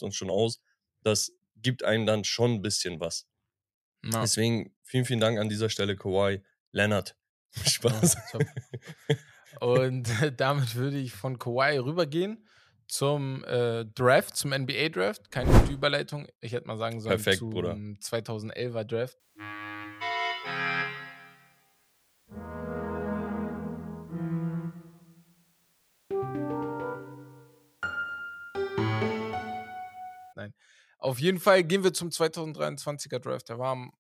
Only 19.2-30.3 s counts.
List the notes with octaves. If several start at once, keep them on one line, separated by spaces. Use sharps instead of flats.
G#2
F#4 A4 F5 F#5 B5
C#3 F3 C4 G5 G#6
E2 G#3 A#3
E3 F3
G4
C3
D4
A#4
A#4
B4
F6
G4
A2
A3
F#5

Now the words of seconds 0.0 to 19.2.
uns schon aus. Das gibt einem dann schon ein bisschen was. Ja. Deswegen vielen, vielen Dank an dieser Stelle, Kawhi Leonard. Spaß. Ja. Und damit würde ich von Kawhi rübergehen zum äh, Draft, zum NBA-Draft. Keine gute Überleitung. Ich hätte mal sagen sollen, Perfekt, zum Bruder. 2011er Draft.